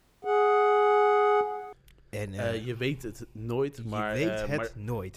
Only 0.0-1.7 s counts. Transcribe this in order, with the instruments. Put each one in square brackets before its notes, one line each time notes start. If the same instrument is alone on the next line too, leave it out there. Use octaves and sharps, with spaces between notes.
[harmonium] G#4 F#5